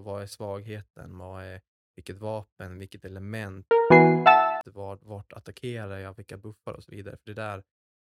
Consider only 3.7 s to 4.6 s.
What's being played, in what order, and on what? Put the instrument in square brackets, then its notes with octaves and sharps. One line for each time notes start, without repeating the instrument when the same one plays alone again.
[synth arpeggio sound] A#4
E3 B3 F#4 G#5 C7
E5 F#5 A5 E6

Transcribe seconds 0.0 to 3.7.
vad är svagheten, vad är vilket vapen, vilket element,